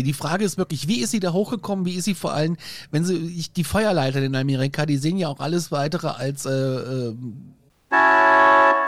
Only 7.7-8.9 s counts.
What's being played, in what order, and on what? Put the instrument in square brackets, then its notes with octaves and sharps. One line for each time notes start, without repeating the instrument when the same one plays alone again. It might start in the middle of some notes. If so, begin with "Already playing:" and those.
[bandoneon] C#4 E4 F#4 C#5 A5